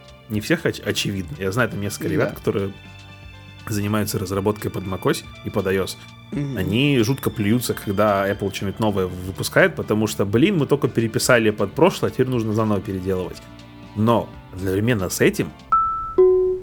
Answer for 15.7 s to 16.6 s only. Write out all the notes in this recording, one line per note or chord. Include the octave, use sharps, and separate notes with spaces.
E6
F#4